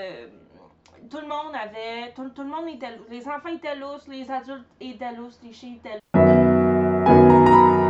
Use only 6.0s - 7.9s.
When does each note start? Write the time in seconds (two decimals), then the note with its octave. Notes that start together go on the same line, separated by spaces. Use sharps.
6.14 F#2 D#3 F#3 B3 E5
7.06 F#2 D#3 F#3 B3 G#5
7.30 A#5
7.46 A#5
7.53 B5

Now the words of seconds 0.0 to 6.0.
tout le monde avait. Tout, le monde était Les enfants étaient lousses, les adultes étaient lousses, les chiens étaient